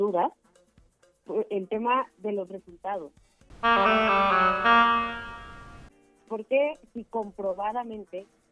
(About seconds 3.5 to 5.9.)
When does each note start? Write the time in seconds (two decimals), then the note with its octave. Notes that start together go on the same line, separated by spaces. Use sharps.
3.64 A#3
3.77 G3
3.86 A3
4.08 G3
4.31 F#3
4.65 A#3